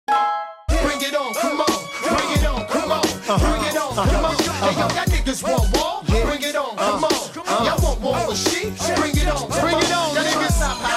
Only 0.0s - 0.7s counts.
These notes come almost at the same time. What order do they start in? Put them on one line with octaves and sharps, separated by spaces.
G#5 E5 C6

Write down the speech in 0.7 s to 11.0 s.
Bring it on, come on. Bring it on, come on. Bring it on, come on. Hey yo, that niggas want